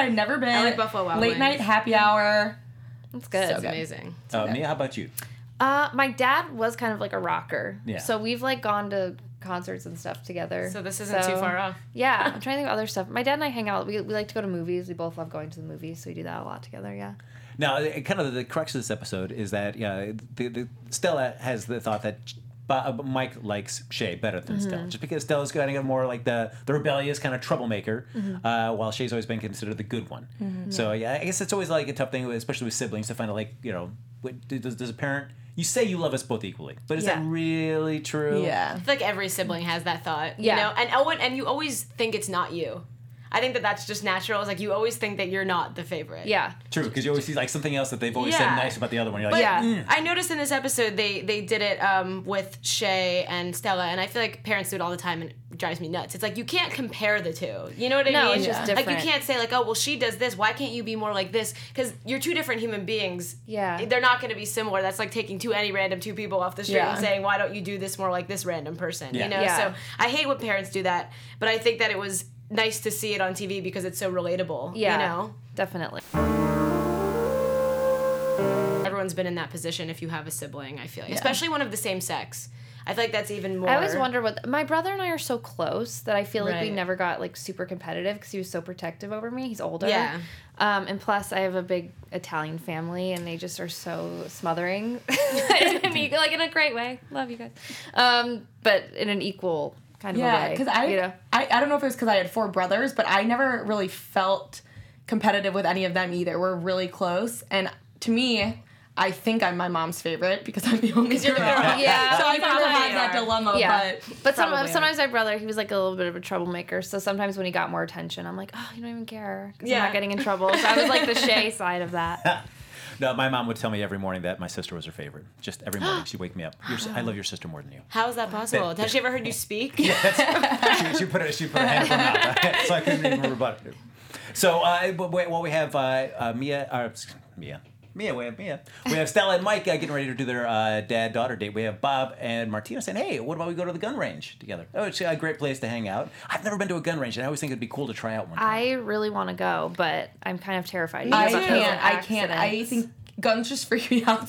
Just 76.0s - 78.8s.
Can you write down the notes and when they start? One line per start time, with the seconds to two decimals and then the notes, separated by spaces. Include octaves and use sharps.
76.13 D#2 D#3 A3 D4 D#4
76.37 D#4
76.70 F4
76.84 F4
76.98 G4
77.12 A#4
77.26 C5
78.38 C3 D#3 G3 D5
78.57 D#5